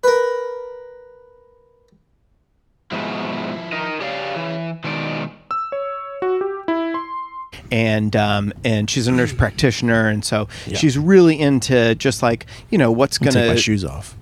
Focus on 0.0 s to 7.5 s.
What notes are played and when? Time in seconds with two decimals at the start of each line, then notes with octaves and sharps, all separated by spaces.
0.04 A#4 B4
2.92 G#2 B2 F3 E4
3.72 D#4 A#4 D#5
4.01 G4 G#4 C#5 D5 F5
4.36 E3
4.84 B2 D#3 G#3 D5
5.51 E6
5.72 C#5
6.22 F#4
6.41 G4
6.68 E4
6.94 C6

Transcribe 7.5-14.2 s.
and um, and she's a nurse practitioner, and so Yeah. she's really into just like you know what's gonna take my shoes off.